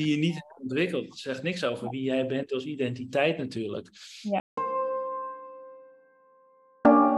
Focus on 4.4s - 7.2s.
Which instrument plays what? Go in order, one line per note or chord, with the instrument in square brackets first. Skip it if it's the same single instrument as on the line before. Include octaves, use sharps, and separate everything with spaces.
[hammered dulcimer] C5
[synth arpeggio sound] A#3 D4 [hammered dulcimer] C#4 G4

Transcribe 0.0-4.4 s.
die je niet hebt ontwikkeld. Het zegt niks over wie jij bent als identiteit natuurlijk. Ja.